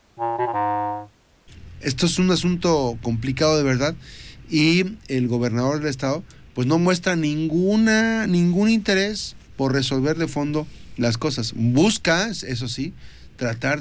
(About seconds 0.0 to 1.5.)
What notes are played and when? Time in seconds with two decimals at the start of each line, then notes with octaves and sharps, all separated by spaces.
0.20 A#2
0.38 B2
0.47 A#2
0.53 G#2